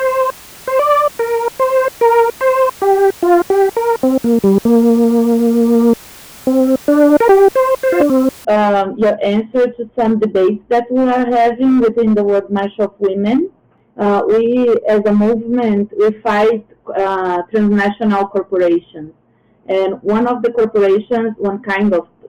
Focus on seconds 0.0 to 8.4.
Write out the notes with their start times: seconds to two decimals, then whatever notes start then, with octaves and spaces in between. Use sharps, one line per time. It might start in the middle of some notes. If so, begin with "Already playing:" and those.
Already playing: C5
0.67 C5
0.79 D5
1.19 A#4
1.59 C5
2.01 A#4
2.41 C5
2.82 G4
3.23 F4
3.50 G4
3.77 A#4
4.03 C4
4.24 A#3
4.44 G3
4.65 A#3
6.47 C4
6.88 D4
7.20 A#4
7.29 G4
7.55 C5
7.83 C5
7.92 F4
8.00 D4
8.10 C4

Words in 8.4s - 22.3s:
um, your answer to some debates that we are having within the World March of Women. Uh, we, as a movement, we fight uh, transnational corporations. And one of the corporations, one kind of